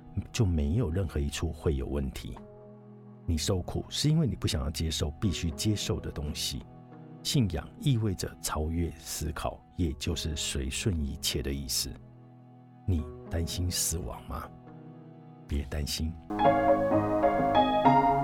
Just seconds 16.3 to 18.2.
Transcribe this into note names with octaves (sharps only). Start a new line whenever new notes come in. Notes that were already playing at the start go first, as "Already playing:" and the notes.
Already playing: G#2
G#5
G#1 C#5 F5
C#5
G#2 D#5
C#5 F5
G#1
D#5 G#5
C#3 F5 A#5